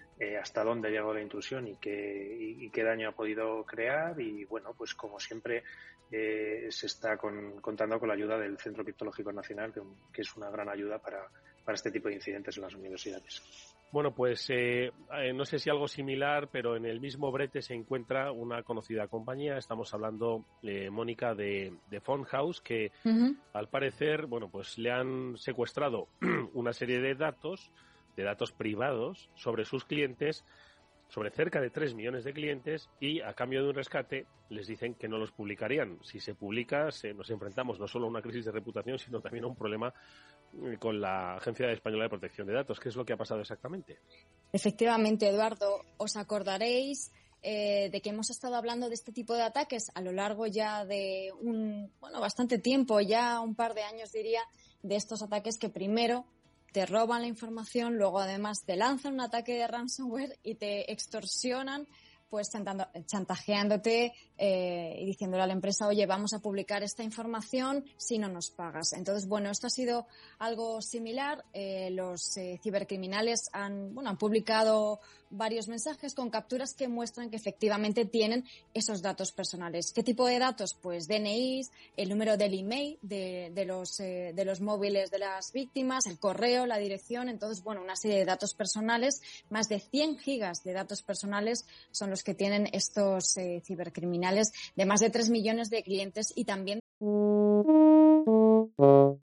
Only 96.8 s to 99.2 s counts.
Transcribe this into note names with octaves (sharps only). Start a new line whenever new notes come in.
G#3
D#4
A3
C#3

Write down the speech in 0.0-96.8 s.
eh, hasta dónde ha llegado la intrusión y qué, qué daño ha podido crear. Y bueno, pues como siempre eh, se está contando con la ayuda del Centro Criptológico Nacional, que es una gran ayuda para, para este tipo de incidentes en las universidades. Bueno, pues eh, eh, no sé si algo similar, pero en el mismo brete se encuentra una conocida compañía. Estamos hablando, eh, Mónica, de, de House, que al parecer, bueno, pues le han secuestrado una serie de datos, de datos privados sobre sus clientes, sobre cerca de 3 millones de clientes y a cambio de un rescate les dicen que no los publicarían. Si se publica, nos enfrentamos no solo a una crisis de reputación, sino también a un problema con la Agencia Española de Protección de Datos. ¿Qué es lo que ha pasado exactamente? Efectivamente, Eduardo, os acordaréis eh, de que hemos estado hablando de este tipo de ataques a lo largo ya de un, bueno, bastante tiempo, ya un par de años diría, de estos ataques que primero te roban la información, luego además te lanzan un ataque de ransomware y te extorsionan pues chantajeándote eh, y diciéndole a la empresa, oye, vamos a publicar esta información si no nos pagas. Entonces, bueno, esto ha sido algo similar. Eh, los eh, cibercriminales han, bueno, han publicado varios mensajes con capturas que muestran que efectivamente tienen esos datos personales. ¿Qué tipo de datos? Pues DNIs, el número del email de, de los, de los móviles de las víctimas, el correo, la dirección. Entonces, bueno, una serie de datos personales, más de 100 gigas de datos personales son los que tienen estos eh, cibercriminales de más de 3 millones de clientes y también